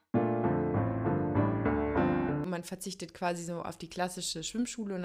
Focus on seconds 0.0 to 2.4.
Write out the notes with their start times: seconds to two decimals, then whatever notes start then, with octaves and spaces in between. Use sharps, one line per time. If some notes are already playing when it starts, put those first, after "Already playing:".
0.14 A#2 A3 D4 F4
0.44 F2 D3 F3 A3
0.74 A1 A2 A3 C4 F4
1.04 G2 D3 F3 A#3
1.35 A1 A2 G3 D4
1.65 D2 D3 A3
1.95 G1 G2 F3 C4 F4
2.28 D3